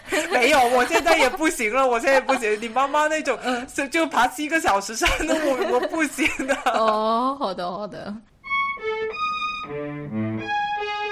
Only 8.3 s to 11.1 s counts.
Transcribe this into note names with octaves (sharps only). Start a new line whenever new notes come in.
C#6
A4
D#6
D3
A2
G#5
G#4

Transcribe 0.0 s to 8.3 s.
没有，我现在也不行了，我现在也不行。你妈妈那种，就就爬七个小时山，那我我不行的。哦，好的好的。